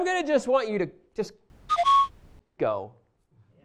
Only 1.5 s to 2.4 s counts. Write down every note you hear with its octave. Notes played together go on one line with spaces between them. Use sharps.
D#6
F5
C#6